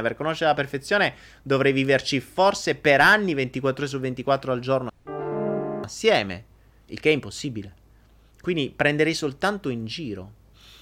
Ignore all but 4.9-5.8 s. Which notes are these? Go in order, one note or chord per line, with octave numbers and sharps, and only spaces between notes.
D3 G4
F4
G#3
G3
G#3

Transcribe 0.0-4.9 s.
Per conoscerla alla perfezione dovrei viverci forse per anni 24 ore su 24 al giorno